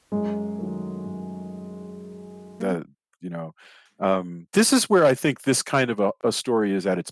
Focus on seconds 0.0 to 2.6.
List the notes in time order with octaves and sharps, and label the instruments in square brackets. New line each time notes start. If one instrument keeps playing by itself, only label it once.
[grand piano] F#2 [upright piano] G#3
[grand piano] D#3 F#3 A3
F#2